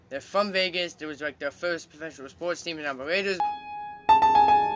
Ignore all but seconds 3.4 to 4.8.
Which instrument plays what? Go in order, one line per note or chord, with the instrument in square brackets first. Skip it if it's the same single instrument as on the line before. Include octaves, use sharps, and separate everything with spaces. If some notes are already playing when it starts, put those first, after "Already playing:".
Already playing: [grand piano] G#5
A5
A5
G#5
G#5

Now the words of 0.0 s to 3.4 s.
they're from Vegas. There was like their first professional sports team, and now the Raiders